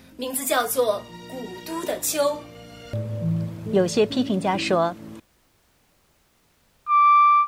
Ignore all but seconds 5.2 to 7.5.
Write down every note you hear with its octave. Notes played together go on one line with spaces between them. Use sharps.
D6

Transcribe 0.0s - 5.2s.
名字叫做《古都的秋》。有些批评家说，